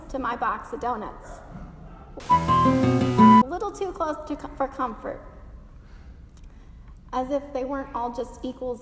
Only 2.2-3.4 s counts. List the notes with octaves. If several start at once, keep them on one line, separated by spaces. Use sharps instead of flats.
E2 B5
B2 C6
C4
B2
B2
A3 B5